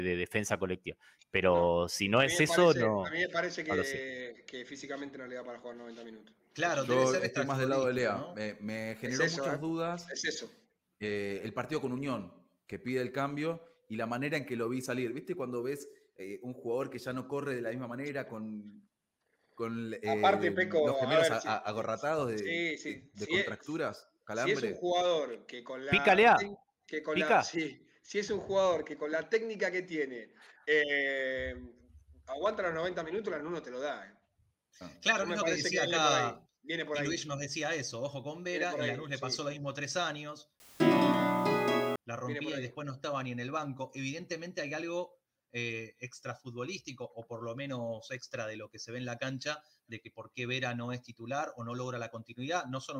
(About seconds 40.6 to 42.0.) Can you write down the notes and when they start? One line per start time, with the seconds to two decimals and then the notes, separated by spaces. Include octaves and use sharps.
40.80 B2 F#3 B3 C#4 E4
40.91 D4 F#4
41.01 D4
41.13 D4
41.45 G#4 B4
41.68 C#5 E5